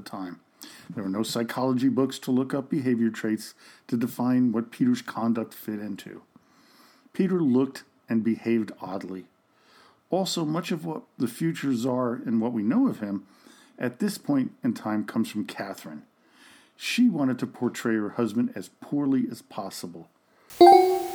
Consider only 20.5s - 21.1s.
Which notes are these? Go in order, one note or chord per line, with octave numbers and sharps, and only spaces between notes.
F4
G5
F#4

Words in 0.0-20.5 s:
time. There were no psychology books to look up behavior traits to define what Peter's conduct fit into. Peter looked and behaved oddly. Also, much of what the future czar and what we know of him at this point in time comes from Catherine. She wanted to portray her husband as poorly as possible.